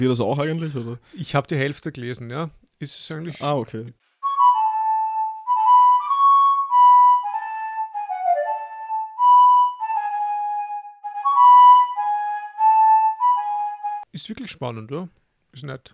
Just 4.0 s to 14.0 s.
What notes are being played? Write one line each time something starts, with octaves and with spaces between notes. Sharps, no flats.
C#6
B5
A5
A5
B5
A5
B5
D6
C#6
B5
G#5
A5
G#5
F#5
F5
D5
A5
B5
A5
G#5
G#5
G#5
G#5
C#6
B5
G#5
A5
B5
G#5
G#5